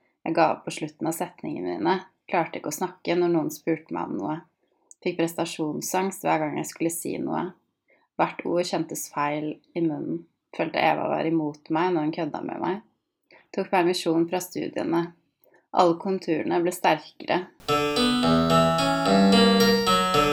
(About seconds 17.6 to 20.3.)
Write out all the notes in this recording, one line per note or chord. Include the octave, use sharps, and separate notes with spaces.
D3
B3
E2
E3
C#4
G2
A#3
A#4
F#3
D3